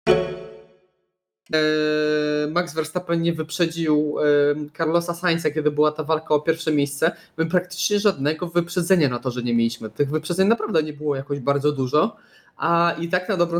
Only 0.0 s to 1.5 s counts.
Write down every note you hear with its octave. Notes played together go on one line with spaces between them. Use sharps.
A3 F#4 A4 C#5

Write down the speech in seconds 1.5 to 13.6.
Max Verstappen nie wyprzedził e, Carlosa Sainza, kiedy była ta walka o pierwsze miejsce, my praktycznie żadnego wyprzedzenia na to, że nie mieliśmy. Tych wyprzedzeń naprawdę nie było jakoś bardzo dużo, a i tak na dobrą